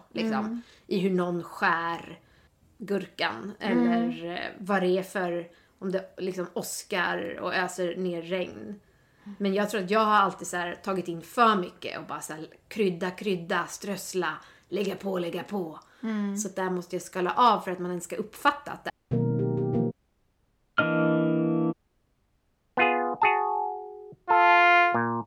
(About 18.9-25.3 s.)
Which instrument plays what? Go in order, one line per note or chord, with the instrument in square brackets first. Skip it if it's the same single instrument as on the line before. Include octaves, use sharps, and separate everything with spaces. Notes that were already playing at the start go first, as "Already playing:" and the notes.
[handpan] B2 D#3 F#3 A#3 C4 A#4
G4
G4
E3 F3 A#3
[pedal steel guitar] E3 A#3 D4 D#5 F6
[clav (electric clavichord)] B3 F4 G#4
F#4 G#4 A5
[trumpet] F4 [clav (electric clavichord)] A4
[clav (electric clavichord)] A#2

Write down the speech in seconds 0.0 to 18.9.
Liksom, I hur någon skär gurkan. Eller eh, vad det är för, om det liksom åskar och öser ner regn. Men jag tror att jag har alltid så tagit in för mycket och bara så här, krydda, krydda, strössla, lägga på, lägga på. Så att där måste jag skala av för att man ens ska uppfatta att det